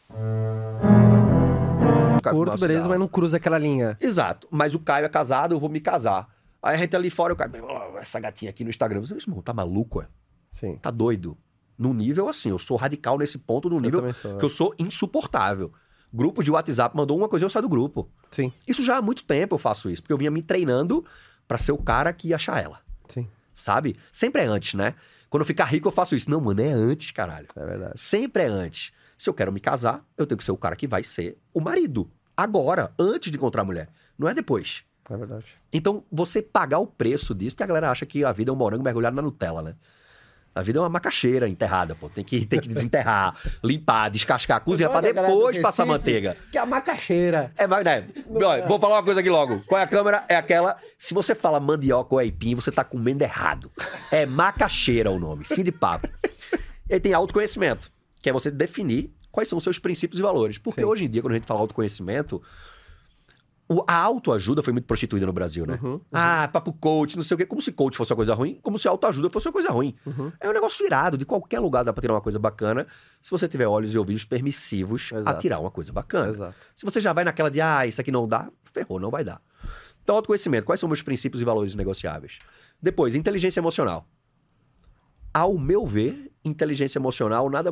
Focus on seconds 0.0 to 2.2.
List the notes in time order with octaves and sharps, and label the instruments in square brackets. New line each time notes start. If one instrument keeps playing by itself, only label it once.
[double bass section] A2
E2 A#2 G3 G#3
F1 C3 E3
B2 D3 E3 A#3